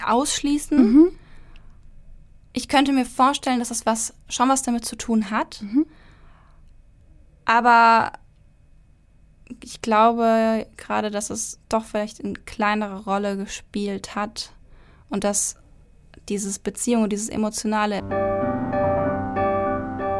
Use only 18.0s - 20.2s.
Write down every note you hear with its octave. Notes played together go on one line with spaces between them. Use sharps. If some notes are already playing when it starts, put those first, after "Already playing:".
Already playing: G2
A2 G4 D5 G5
B2 C4
G2
G4 D5 G5
F#2
F#2
G2 C4
A2 G4 D5 G5
C4
G4 D5 G5